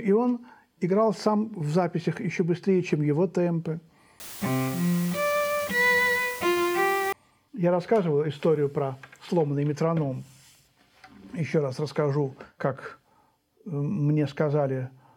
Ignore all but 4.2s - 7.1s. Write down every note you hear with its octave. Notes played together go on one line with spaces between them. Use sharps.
C3
F3
D5
B4
F4
G4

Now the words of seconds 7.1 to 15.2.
Я рассказывал историю про сломанный метроном. Еще раз расскажу, как э, мне сказали,